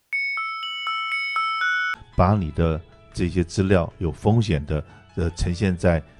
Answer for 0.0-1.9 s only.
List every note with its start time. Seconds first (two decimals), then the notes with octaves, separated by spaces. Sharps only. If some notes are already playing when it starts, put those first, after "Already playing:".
0.13 C#7
0.37 E6
0.63 F#7
0.87 E6
1.12 C#7
1.36 E6
1.61 F#6